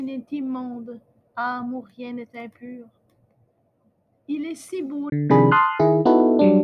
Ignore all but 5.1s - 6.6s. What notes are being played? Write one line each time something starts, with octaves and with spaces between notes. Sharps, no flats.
D3
C3 D#3 F3 D4 G#4 B5
A5 C6 D#6 F6 F#6
D#3 E4 G#4
B3 D#4 E4 F#4 A4 B4
F#3 G3 D4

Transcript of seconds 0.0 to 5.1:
n'est immonde, âme où rien n'est impur. Il est si beau